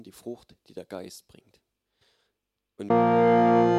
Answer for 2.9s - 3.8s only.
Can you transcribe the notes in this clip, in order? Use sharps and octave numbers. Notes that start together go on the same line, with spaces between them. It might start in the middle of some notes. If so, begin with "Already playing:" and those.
Already playing: A#2 F3 A#3